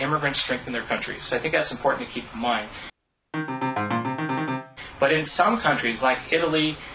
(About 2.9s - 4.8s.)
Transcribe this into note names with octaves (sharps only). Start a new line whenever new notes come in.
D#3
C3
C3
G#2
A#2
C3
D#3
C3
D#3
C3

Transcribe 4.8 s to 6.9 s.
But in some countries, like Italy